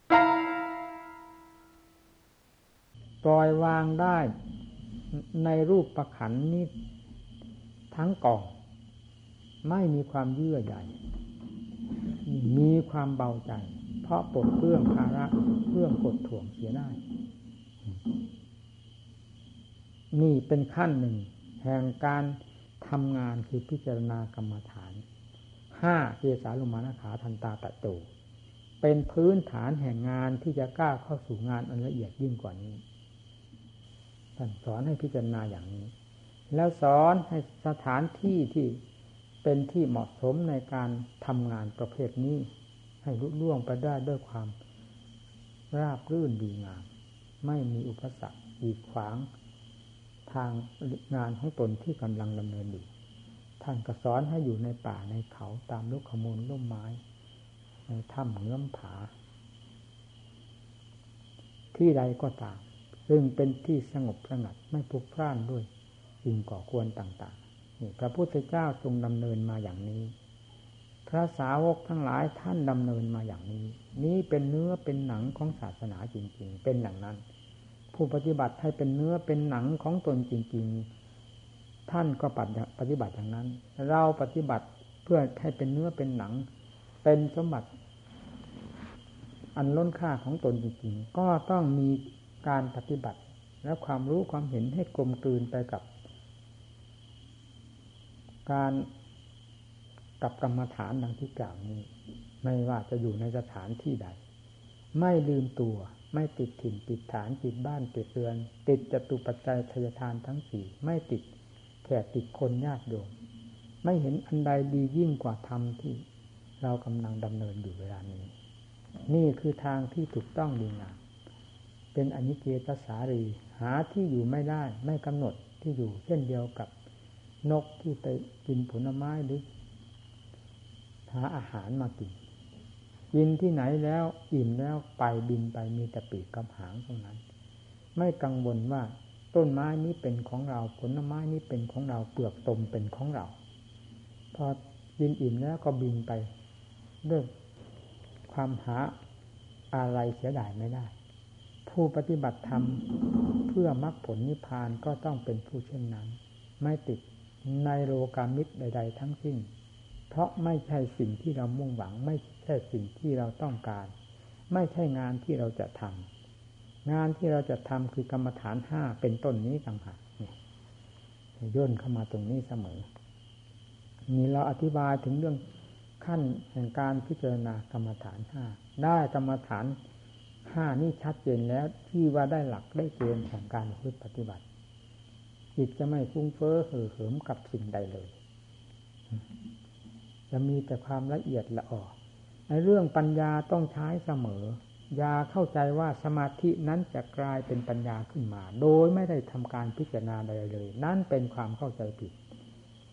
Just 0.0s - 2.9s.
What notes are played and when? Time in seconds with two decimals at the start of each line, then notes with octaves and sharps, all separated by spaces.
0.10 E4 F5 A#5